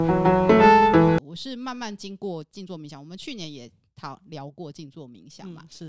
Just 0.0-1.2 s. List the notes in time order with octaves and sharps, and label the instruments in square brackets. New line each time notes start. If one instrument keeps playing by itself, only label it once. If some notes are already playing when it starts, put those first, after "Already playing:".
Already playing: [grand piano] E3
F#3
F#3
A3
[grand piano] G#3 [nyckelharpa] A4
[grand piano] E3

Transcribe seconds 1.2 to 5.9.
我是慢慢经过静坐冥想。我们去年也讨聊过静坐冥想嘛，嗯、是。